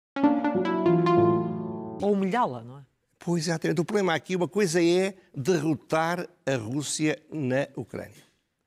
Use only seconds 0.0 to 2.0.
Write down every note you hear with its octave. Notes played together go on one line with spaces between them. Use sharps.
C#4
A#3 D4
D4
F#3
E4
E3 F4
F4
A2